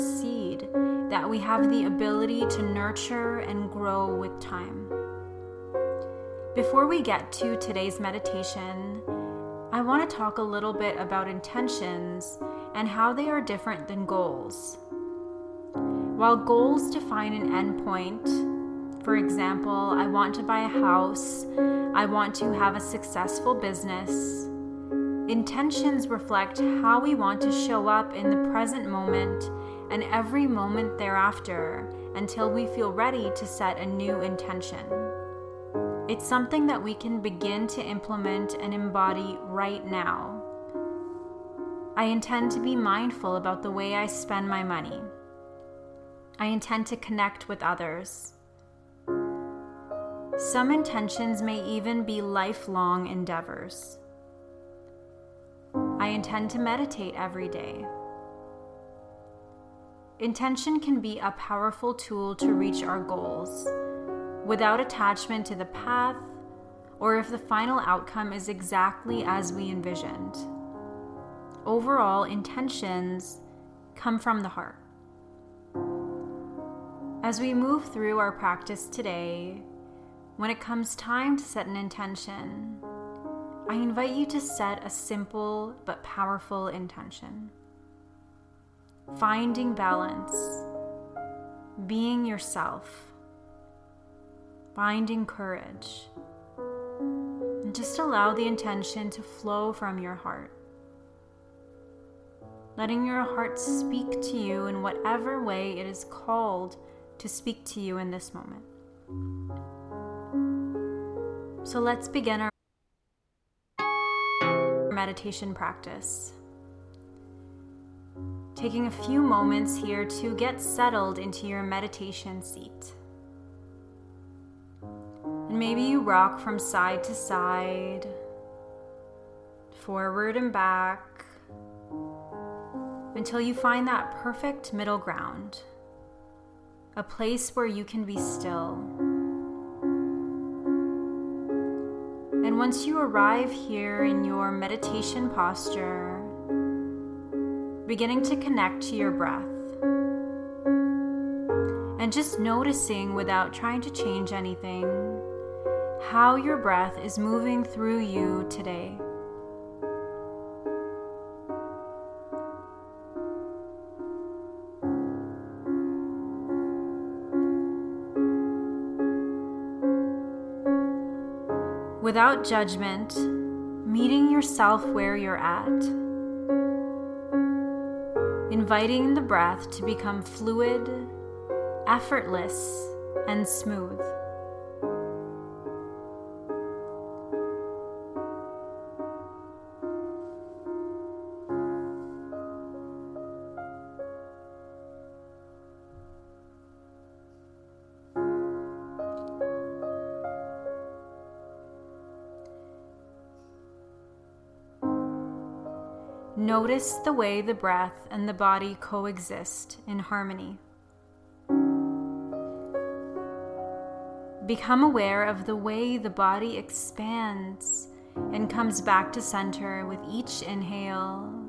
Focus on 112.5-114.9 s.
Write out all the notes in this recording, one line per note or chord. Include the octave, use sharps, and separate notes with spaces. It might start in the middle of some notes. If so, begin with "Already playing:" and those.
G#4 C#6
C3 E3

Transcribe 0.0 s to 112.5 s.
seed that we have the ability to nurture and grow with time. Before we get to today's meditation, I want to talk a little bit about intentions and how they are different than goals. While goals define an endpoint, for example, I want to buy a house, I want to have a successful business, Intentions reflect how we want to show up in the present moment and every moment thereafter until we feel ready to set a new intention. It's something that we can begin to implement and embody right now. I intend to be mindful about the way I spend my money. I intend to connect with others. Some intentions may even be lifelong endeavors. I intend to meditate every day. Intention can be a powerful tool to reach our goals without attachment to the path or if the final outcome is exactly as we envisioned. Overall, intentions come from the heart. As we move through our practice today, when it comes time to set an intention, I invite you to set a simple but powerful intention. Finding balance, being yourself, finding courage, and just allow the intention to flow from your heart. Letting your heart speak to you in whatever way it is called to speak to you in this moment. So let's begin our